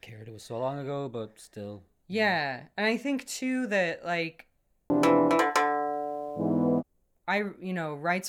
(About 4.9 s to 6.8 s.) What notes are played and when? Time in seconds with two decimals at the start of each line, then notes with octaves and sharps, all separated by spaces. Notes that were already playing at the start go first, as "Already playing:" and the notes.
Already playing: E2 C3 F3 B3 D4
5.03 E3
5.31 E3
5.39 D3
5.56 D3
6.36 G#2 E3 B3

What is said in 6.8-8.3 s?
I you know, rights